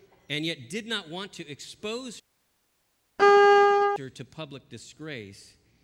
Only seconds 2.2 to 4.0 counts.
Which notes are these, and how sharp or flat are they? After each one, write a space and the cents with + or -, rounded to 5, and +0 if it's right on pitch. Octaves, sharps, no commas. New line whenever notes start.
G#4 -45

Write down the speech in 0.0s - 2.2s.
and yet did not want to expose